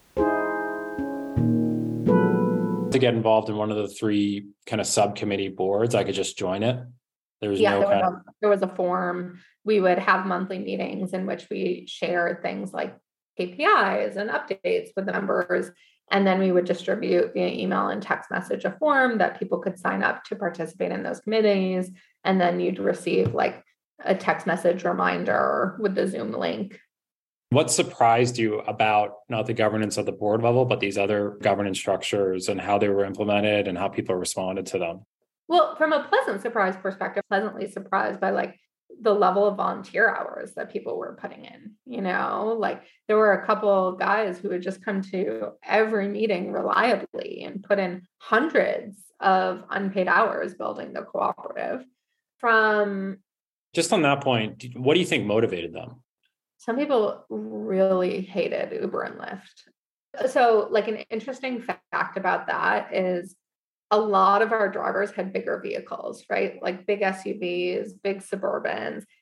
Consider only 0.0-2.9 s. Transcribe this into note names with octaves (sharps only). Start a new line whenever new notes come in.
D#4 E4 G#4 C5
C#4
A#2 D#3
F3 F#3 G#3 B3 A4 B4